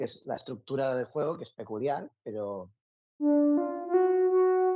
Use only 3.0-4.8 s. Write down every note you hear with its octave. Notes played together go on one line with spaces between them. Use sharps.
D4
F4
F4
F#4
F#4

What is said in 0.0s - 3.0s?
que es la estructura del juego, que es peculiar, pero